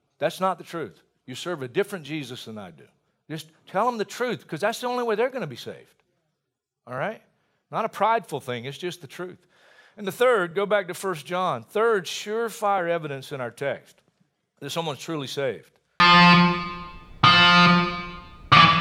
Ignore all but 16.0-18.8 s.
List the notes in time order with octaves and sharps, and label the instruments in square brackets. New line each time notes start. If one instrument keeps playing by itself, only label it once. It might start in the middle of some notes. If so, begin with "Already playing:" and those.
Already playing: [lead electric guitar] F3
F3
D3
E3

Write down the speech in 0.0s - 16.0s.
that's not the truth. You serve a different Jesus than I do. Just tell them the truth because that's the only way they're going to be saved. All right? Not a prideful thing, it's just the truth. And the third, go back to 1 John. Third, surefire evidence in our text that someone's truly saved.